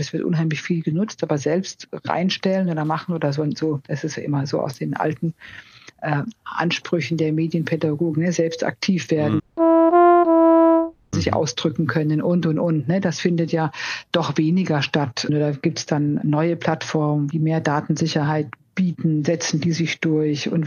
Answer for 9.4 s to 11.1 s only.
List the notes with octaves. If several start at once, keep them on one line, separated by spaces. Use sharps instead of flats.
E4
F4
E4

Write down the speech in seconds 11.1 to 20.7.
sich ausdrücken können und, und, und. Ne, das findet ja doch weniger statt. Da gibt es dann neue Plattformen, die mehr Datensicherheit bieten, setzen die sich durch und